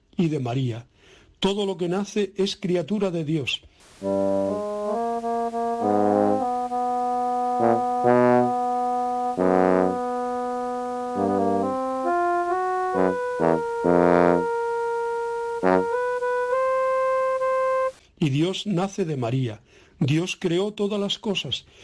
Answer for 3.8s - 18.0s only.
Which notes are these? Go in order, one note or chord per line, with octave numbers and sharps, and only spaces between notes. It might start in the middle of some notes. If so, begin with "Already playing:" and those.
G2 G3
G#3
A3
A#3
A#3
A#3
G#2 B3
C4
B3
B3
A#2
B2
F#2 B3
G2 A#3
B3
A#3
C4
F4
F#4
F#2 B4
E2 A#4
F2
F#2 A#4
B4
B4
C5
C5